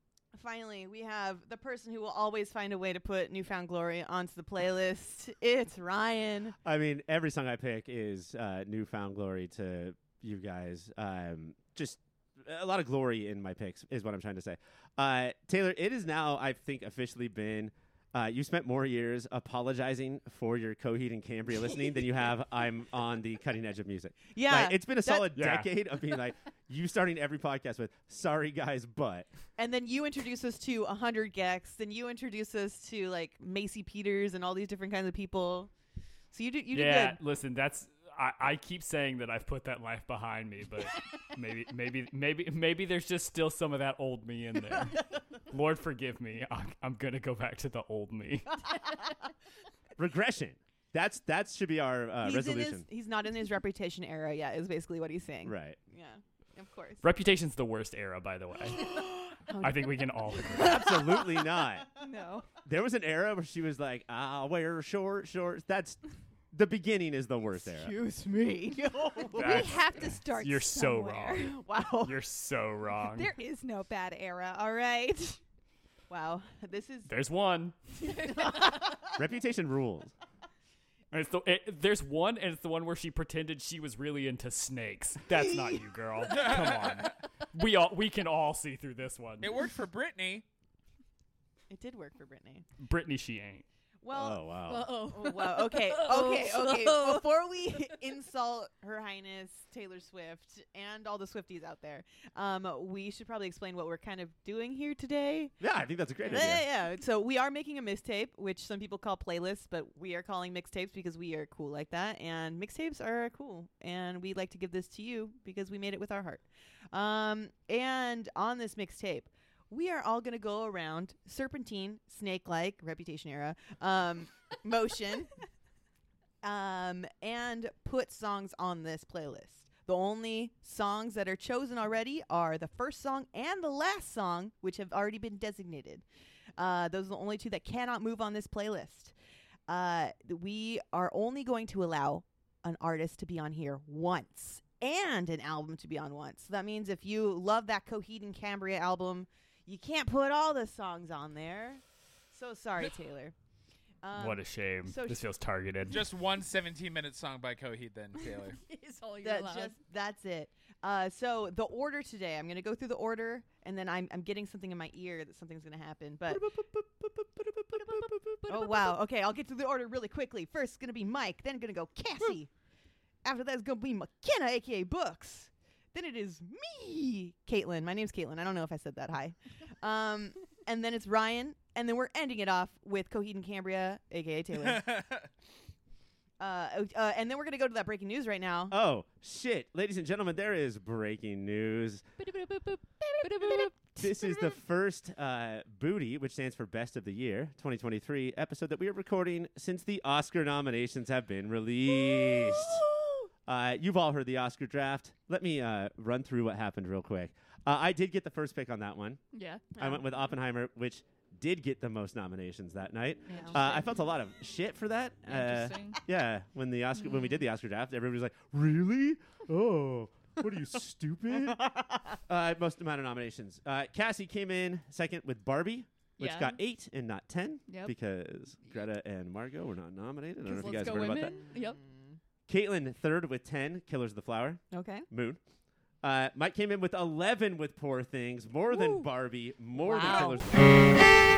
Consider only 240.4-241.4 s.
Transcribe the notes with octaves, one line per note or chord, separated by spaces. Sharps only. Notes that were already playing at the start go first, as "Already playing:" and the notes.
C#3 G3
G4 A4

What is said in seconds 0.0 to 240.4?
finally we have the person who will always find a way to put New Found Glory onto the playlist. It's Ryan. I mean, every song I pick is uh, newfound glory to you guys. Um, just a lot of glory in my picks is what I'm trying to say. Uh, Taylor, it is now, I think, officially been. Uh, you spent more years apologizing for your Coheed and Cambria listening than you have. I'm on the cutting edge of music. Yeah, Like, it's been a that- solid Yeah. decade of being like you starting every podcast with "Sorry guys, but." And then you introduce us to 100 Gecs. Then you introduce us to like Maisie Peters and all these different kinds of people. So you did you did yeah, good. listen, that's I, I keep saying that I've put that life behind me, but maybe maybe maybe maybe there's just still some of that old me in there. Lord forgive me. I'm, I'm gonna go back to the old me. Regression. That's that should be our uh, he's in resolution. his he's not in his reputation era yet. Is basically what he's saying. right. Yeah. Of course. Reputation's the worst era, by the way. I think we can all agree. Absolutely not. No. There was an era where she was like, "I'll wear short shorts." That's the beginning is the worst era. Excuse me. We That's- have to start. You're so somewhere. wrong. wow. You're so wrong. There is no bad era. All right. Wow. This is There's one. Reputation rules. And it's the, it, there's one, and it's the one where she pretended she was really into snakes. That's not you, girl. Come on. We all we can all see through this one. It worked for Britney. it did work for Britney. Brittany, she ain't. Well, oh wow. Uh-oh. Oh, wow. Okay. Okay. Okay. Before we insult Her Highness Taylor Swift and all the Swifties out there, um, we should probably explain what we're kind of doing here today. Yeah, I think that's a great idea. yeah, yeah. So we are making a mixtape, which some people call playlists, but we are calling mixtapes because we are cool like that. And mixtapes are cool, and we like to give this to you because we made it with our heart. Um, and on this mixtape, we are all gonna go around serpentine, snake-like, reputation era, um, motion, um, and put songs on this playlist. The only songs that are chosen already are the first song and the last song, which have already been designated. Uh, those are the only two that cannot move on this playlist. Uh, we are only going to allow an artist to be on here once and an album to be on once. So that means if you love that Coheed and Cambria album, you can't put all the songs on there. So sorry, Taylor. Um, what a shame. so this sh- feels targeted. Just one 17 minute song by Coheed, then Taylor. It's all you're That's allowed. just that's it. Uh, so the order today, I'm gonna go through the order, and then I'm I'm getting something in my ear that something's gonna happen. But oh wow, okay, I'll get through the order really quickly. First, it's gonna be Mike, then gonna go Cassie. After that, it's gonna be McKenna, aka Books. Then it is me, Caitlin. My name's Caitlin. I don't know if I said that. Hi. Um, and then it's Ryan, and then we're ending it off with Coheed and Cambria, aka Taylor. Uh, uh, and then we're gonna go to that breaking news right now. Oh shit, ladies and gentlemen, there is breaking news. This is the first uh, Booty, which stands for Best of the Year 2023 episode that we are recording since the Oscar nominations have been released. Uh, you've all heard the Oscar draft. Let me uh, run through what happened real quick. Uh, I did get the first pick on that one. yeah. I went with Oppenheimer, which did get the most nominations that night. Yeah. Uh, I felt a lot of shit for that. Uh, yeah, when the Oscar when we did the Oscar draft, everybody was like, "Really? Oh, what are you stupid?" uh, most amount of nominations. Uh, Cassie came in second with Barbie, which Yeah. got eight and not ten Yep. because Greta and Margot were not nominated. I don't know if you guys heard about that. Yep. Caitlin third with ten. Killers of the Flower. Okay. Moon. Uh, Mike came in with 11 with Poor Things, more than Barbie, more than Killers